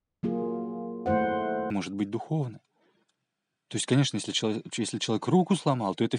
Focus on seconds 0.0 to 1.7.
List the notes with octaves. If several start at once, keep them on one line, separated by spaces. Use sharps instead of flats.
F#3 A#3 F4 G#4
D#3 A3 E4 C5 F#5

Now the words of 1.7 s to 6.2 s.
может быть духовная. То есть, конечно, если человек, если человек руку сломал, то это